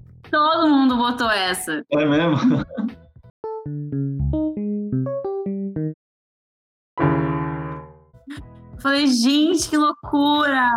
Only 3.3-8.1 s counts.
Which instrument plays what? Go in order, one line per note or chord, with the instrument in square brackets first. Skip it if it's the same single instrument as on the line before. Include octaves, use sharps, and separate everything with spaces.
[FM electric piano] A4
D3
C#3
C#2
D#4
G#3
C3
C#5
G4
G3
D#3
[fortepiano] D#2 C#3 E3 B5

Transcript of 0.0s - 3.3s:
todo mundo votou essa. É mesmo?